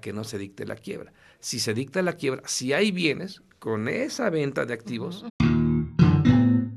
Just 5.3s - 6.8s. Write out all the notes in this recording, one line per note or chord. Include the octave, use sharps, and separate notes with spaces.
D#2 A#2
F#2 D3 E3
A2 B3 C4